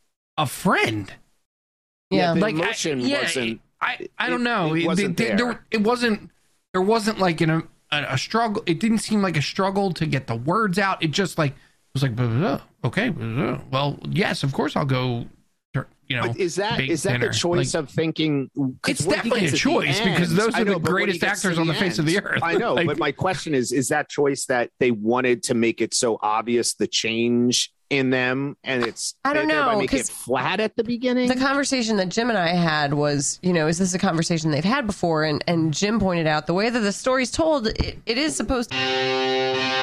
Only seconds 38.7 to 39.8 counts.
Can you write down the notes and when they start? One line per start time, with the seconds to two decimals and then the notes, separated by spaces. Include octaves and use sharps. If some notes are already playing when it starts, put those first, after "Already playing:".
38.71 C3
39.54 C3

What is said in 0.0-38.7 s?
a friend. Yeah, the like I- yeah, wasn't. I I don't know. it wasn't they- there. it wasn't. There wasn't like an, a a struggle. It didn't seem like a struggle to get the words out. It just like it was like okay. blah, blah. Well, yes, of course I'll go. You know, But is that bake is that dinner. the choice Like, of thinking? It's definitely a to the choice because those are know, the but when he greatest gets to actors on the end- face of the earth. I know, Like- but my question is: Is that choice that they wanted to make it so obvious the change in them, and it's I don't they thereby know, make it 'cause flat at the beginning? The conversation that Jim and I had was, you know, is this a conversation they've had before? And and Jim pointed out the way that the story's told, it, it is supposed